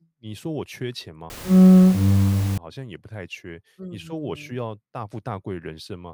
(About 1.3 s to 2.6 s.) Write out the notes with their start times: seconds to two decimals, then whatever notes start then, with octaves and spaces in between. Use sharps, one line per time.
1.47 F#3
1.95 G2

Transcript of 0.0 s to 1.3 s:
你说我缺钱吗？